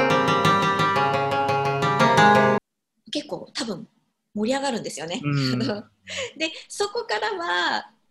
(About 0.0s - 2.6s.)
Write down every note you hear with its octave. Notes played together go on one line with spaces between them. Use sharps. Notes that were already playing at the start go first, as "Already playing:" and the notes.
Already playing: C#3 A#3 C4
G3
G3
G3
G3
G3
C#3
C#3
C#3
C#3
C#3
G3
C3 A#3
G#3
C3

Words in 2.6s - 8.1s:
結構多分盛り上がるんですよね。うん。で、そこからは、